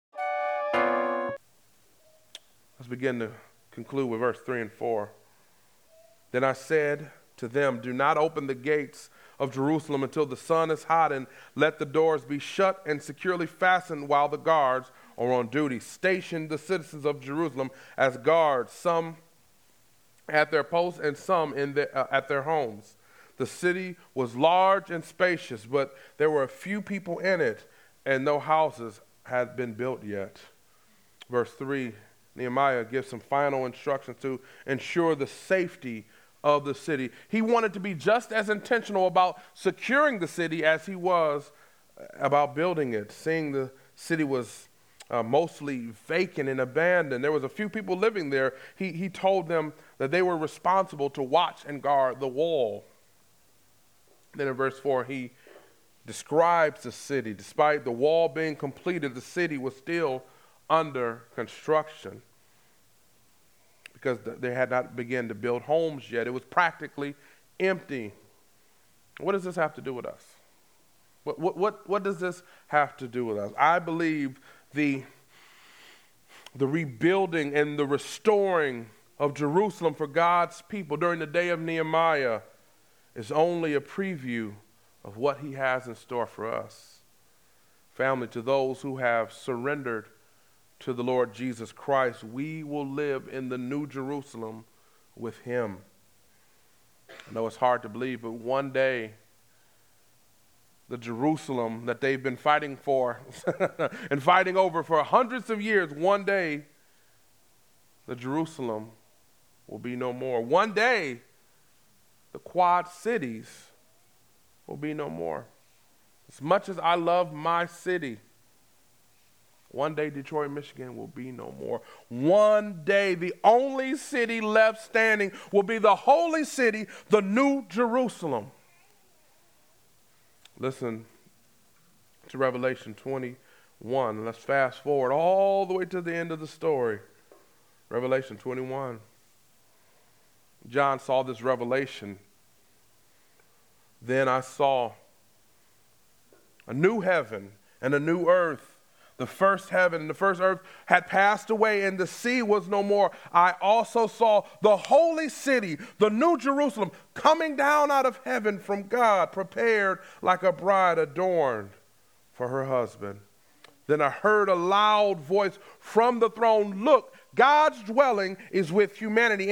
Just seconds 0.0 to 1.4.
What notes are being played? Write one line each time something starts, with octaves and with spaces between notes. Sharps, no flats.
D5 F#5 G#5
B3 C4 F4 C#5